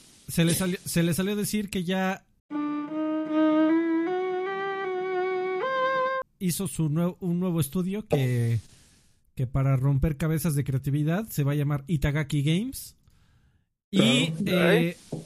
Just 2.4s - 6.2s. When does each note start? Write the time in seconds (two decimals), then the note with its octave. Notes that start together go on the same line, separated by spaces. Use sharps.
2.52 D4
2.91 D#4
3.30 D#4
3.68 E4
4.07 F#4
4.46 G4
4.84 F#4
5.62 C5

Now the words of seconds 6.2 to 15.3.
hizo su nuevo, un nuevo estudio que, que para romper cabezas de creatividad se va a llamar Itagaki Games. Y, eh,